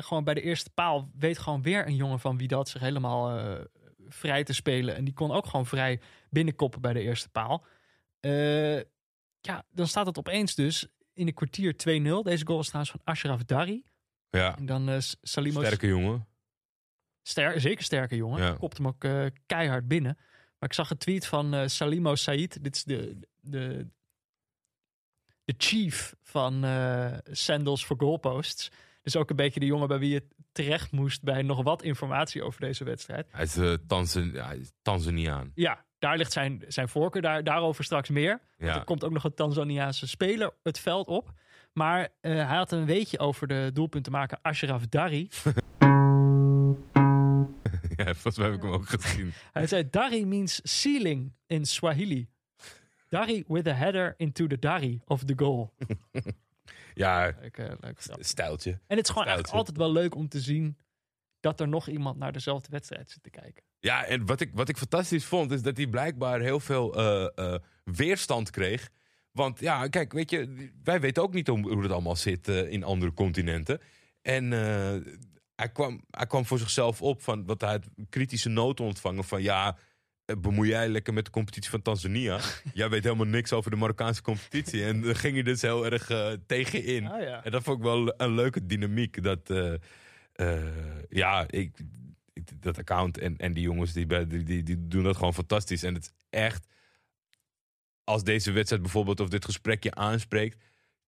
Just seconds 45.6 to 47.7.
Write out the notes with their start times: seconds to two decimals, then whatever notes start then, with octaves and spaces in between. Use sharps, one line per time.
45.82 C#3
46.96 C#3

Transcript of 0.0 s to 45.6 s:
En gewoon bij de eerste paal weet gewoon weer een jongen van wie dat zich helemaal eh, vrij te spelen. En die kon ook gewoon vrij binnenkoppen bij de eerste paal. Eh, ja, dan staat het opeens dus in een kwartier 2-0. Deze goal is trouwens van Ashraf Dari. ja. En dan eh Salimo sterke jongen. Ster, zeker sterke jongen. Ja. Kopt hem ook eh, keihard binnen. Maar ik zag een tweet van Salimo Said. Dit is de, de, de chief van Sandals for Goalposts. Dus ook een beetje de jongen bij wie je terecht moest bij nog wat informatie over deze wedstrijd. Hij is, eh, Tanzan- ja, hij is Tanzaniaan. Ja, daar ligt zijn, zijn voorkeur. Daar, daarover straks meer. Ja. er komt ook nog een Tanzaniaanse speler het veld op. Maar eh, hij had een weetje over de doelpuntenmaker Ashraf Dari.